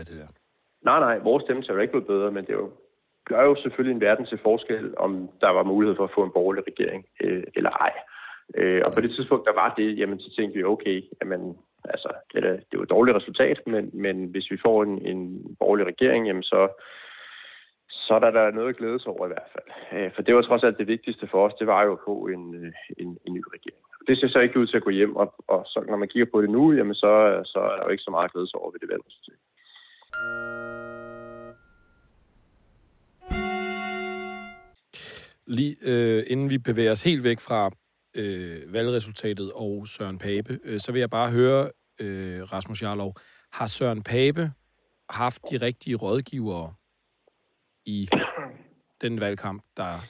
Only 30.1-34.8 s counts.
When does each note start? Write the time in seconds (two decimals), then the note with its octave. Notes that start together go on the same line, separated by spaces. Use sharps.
30.13 A#2 D#5 F6
33.31 G3 G#3 F#4 F5